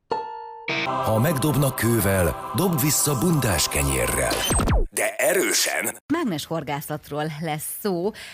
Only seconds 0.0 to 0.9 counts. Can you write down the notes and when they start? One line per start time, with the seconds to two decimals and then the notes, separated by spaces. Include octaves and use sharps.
0.12 A#4 A5
0.69 E4 A#4